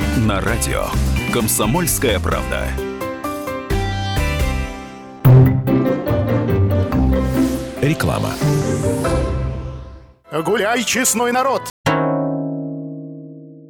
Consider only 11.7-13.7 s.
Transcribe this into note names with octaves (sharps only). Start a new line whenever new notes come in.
D#3 C4 C#4 E4 F#4 C#5